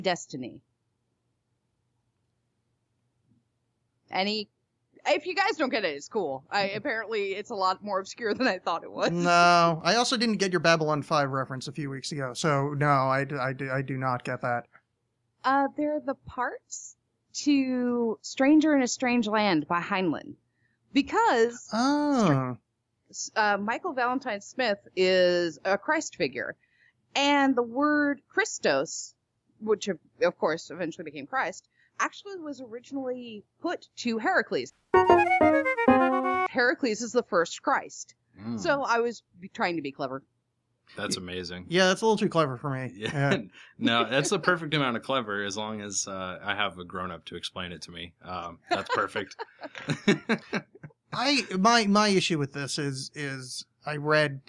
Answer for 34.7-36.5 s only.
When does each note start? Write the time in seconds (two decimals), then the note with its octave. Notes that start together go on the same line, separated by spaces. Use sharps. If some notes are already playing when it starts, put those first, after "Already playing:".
34.94 F#4 A#5
35.05 F4 A#5
35.17 G#5
35.25 F5
35.29 F#5
35.41 D#4 F5
35.52 C#5
35.64 C5
35.76 A#4
35.87 C4 G#4
35.99 F4
36.11 F#4
36.23 F#4